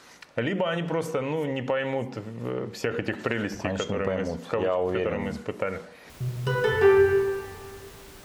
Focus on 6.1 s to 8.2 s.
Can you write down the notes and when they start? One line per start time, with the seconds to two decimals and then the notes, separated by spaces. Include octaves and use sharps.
6.20 B2
6.46 C3 B4
6.64 A4
6.72 F#2
6.81 G4
6.98 F#2